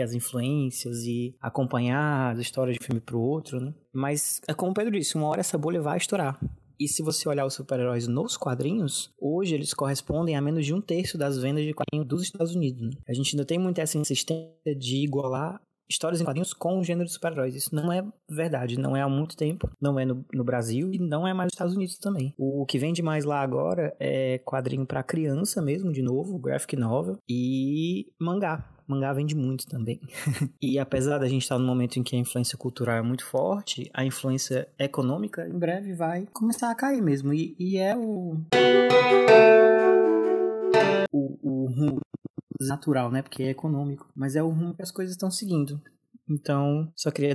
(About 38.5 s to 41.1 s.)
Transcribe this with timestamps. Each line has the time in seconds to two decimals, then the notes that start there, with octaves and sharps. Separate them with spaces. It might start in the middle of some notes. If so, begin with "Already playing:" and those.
38.52 B3 F#4
38.71 G4
38.90 B3 B4
39.09 G4
39.28 A3 F#4
39.53 F#4
39.79 F#4
40.04 E4
40.23 F#4
40.61 F#4
40.74 A3
40.80 G3 F#4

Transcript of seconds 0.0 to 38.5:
as influências e acompanhar as histórias de filme para o outro, né? Mas, é como o Pedro disse, uma hora essa bolha vai estourar. E se você olhar os super-heróis nos quadrinhos, hoje eles correspondem a menos de um terço das vendas de quadrinhos dos Estados Unidos. Né? A gente ainda tem muita essa insistência de igualar histórias em quadrinhos com o gênero de super-heróis. Isso não é verdade, não é há muito tempo, não é no, no, Brasil e não é mais nos Estados Unidos também. O que vende mais lá agora é quadrinho para criança mesmo, de novo, graphic novel e mangá. Mangá vende muito também. e apesar da gente estar num momento em que a influência cultural é muito forte, a influência econômica em breve vai começar a cair mesmo. E, e é o,